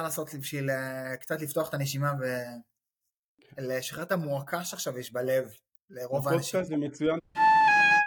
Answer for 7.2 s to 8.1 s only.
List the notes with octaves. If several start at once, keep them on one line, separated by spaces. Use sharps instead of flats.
A5
G#5